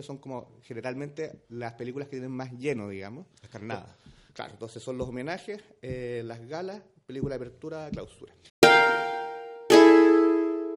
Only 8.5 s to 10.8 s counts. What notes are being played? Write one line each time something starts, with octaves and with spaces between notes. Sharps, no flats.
A#4 F5 G5
E4 G#4 A4